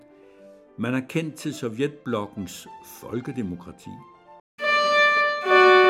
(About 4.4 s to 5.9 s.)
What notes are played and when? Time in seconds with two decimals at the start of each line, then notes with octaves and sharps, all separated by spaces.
4.61 D5
5.44 F#4 D5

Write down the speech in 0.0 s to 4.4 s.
Man er kendt til Sovjetblokkens folkedemokrati.